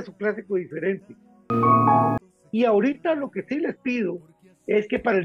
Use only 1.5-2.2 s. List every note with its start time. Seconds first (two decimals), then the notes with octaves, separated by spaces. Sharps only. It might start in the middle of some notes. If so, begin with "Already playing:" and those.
Already playing: A#2 A#3 D#6
1.63 C#6
1.87 G#5